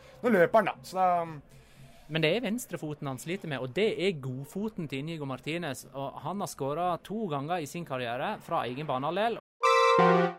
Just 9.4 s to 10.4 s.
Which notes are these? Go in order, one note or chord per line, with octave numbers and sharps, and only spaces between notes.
A#4 C5 D6 E6 B6
F3 F#4 G4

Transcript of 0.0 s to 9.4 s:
nå løper han, da. Så da Men det er venstrefoten han sliter med, og det er godfoten til Inigo Martinez. Og Han har skåra to ganger i sin karriere fra egen banehalvdel.